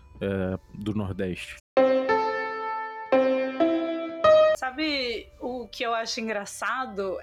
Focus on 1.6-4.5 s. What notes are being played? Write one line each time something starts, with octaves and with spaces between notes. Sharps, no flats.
C4
A4
C4
E4
D#5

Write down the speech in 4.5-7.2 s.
Sabe o que eu acho engraçado?